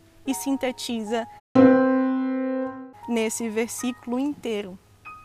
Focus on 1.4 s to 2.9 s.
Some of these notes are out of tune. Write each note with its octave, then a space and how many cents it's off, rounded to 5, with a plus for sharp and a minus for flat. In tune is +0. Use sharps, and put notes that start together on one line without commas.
C4 +0 B4 -10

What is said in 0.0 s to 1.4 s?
E sintetiza